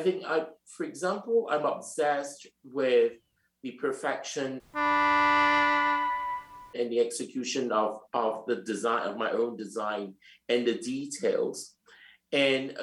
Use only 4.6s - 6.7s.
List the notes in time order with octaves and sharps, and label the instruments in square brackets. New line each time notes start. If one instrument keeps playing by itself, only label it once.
[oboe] D4 [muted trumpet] B5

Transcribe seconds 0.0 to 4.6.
think I, for example, I'm obsessed with the perfection